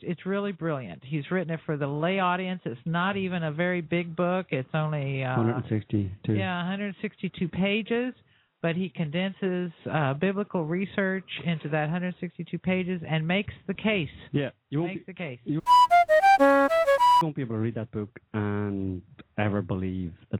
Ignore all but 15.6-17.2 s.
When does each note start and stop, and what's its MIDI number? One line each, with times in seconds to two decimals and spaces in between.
15.68 15.84 83
15.91 16.02 77
16.09 16.19 75
16.22 16.35 79
16.39 16.67 61
16.69 16.85 76
16.86 16.98 73
16.99 17.19 83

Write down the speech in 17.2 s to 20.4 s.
won't be able to read that book and ever believe that